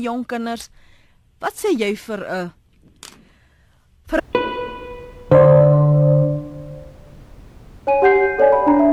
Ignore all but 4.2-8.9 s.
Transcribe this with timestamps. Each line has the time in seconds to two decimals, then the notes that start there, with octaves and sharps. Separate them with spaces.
4.35 B4
5.31 D3 C5 D5
7.87 C#5 G#5 D#7
8.02 G4 F#5 G6 C7
8.38 A4 C#5 D5 G#5
8.52 B5
8.67 D4 A#5
8.79 E5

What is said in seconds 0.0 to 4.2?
jong kinders. Wat sê jy vir 'n vir